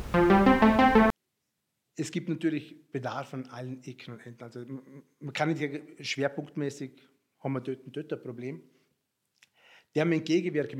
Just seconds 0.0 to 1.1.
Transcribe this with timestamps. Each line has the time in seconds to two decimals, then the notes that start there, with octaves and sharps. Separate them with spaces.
0.14 F3
0.30 G3
0.46 C4
0.62 A3
0.79 C4
0.95 A3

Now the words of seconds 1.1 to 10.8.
Es gibt natürlich Bedarf an allen Ecken und Enden. Also man kann nicht schwerpunktmäßig, haben wir dort dort ein Problem. Der haben entgegenwirken.